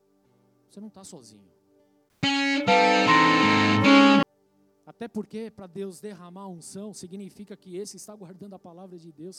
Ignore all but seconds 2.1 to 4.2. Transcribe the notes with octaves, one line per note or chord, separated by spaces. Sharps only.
C#4
G3 C4 D#4 A4 B4 F5 A5
E3 D4 A#5 C6 A#6
G#2 A#3
G#3 C#4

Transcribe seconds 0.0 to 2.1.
Você não está sozinho.